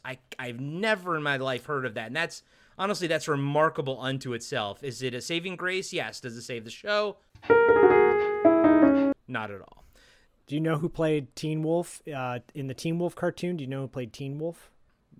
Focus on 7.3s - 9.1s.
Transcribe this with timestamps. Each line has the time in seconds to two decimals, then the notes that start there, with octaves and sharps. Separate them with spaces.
7.50 A#4
7.69 A#4
7.76 G#4
7.83 F#4
7.90 G#4
8.45 E4
8.64 D#4
8.82 C#4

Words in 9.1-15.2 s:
Not at all. Do you know who played Teen Wolf uh, in the Teen Wolf cartoon? Do you know who played Teen Wolf?